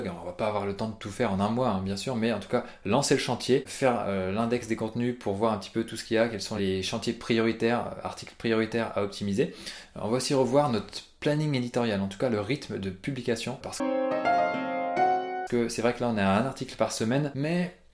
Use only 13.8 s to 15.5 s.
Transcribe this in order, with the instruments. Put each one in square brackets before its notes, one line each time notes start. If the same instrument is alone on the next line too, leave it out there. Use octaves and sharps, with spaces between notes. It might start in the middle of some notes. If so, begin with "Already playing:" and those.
Already playing: [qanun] C4 D#4 [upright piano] C5 C#5
[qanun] A4 [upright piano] D#5
[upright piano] F5
D#5
[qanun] C4
[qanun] F#4 [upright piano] F#5